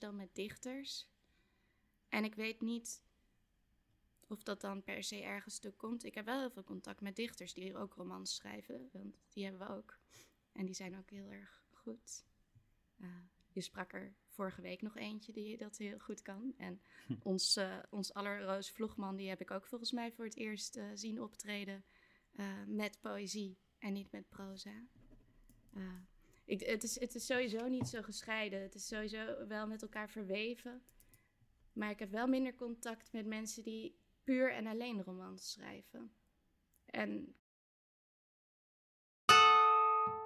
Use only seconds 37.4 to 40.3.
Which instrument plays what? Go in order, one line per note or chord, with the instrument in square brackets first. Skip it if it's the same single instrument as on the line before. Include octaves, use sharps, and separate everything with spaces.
[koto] A4 F#5 [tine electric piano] D#6